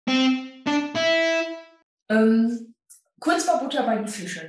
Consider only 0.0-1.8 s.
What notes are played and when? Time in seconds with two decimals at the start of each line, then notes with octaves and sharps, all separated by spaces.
0.08 C4
0.67 D4
0.95 E4